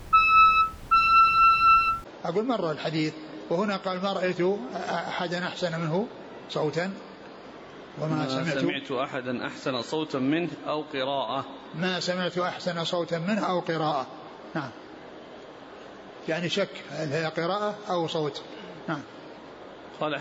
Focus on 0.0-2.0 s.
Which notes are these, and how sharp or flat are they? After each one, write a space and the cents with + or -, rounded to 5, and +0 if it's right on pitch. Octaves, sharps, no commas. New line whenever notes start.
E6 -20
E6 +25